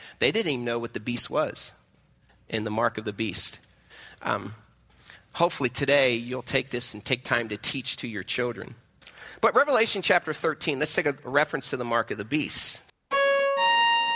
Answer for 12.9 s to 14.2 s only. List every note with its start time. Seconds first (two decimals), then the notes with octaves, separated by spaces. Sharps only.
13.12 C#5
13.58 A#5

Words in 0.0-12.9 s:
they didn't even know what the beast was in the mark of the beast. Um, hopefully today you'll take this and take time to teach to your children. But Revelation chapter 13, let's take a reference to the mark of the beast.